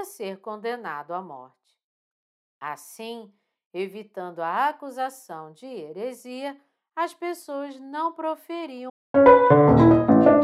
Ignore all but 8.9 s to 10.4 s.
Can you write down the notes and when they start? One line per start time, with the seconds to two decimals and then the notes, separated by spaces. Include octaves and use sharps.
9.14 C#4
9.26 B4
9.50 D3
9.68 D#1
9.79 E4
9.91 D#5
10.08 A1
10.26 D4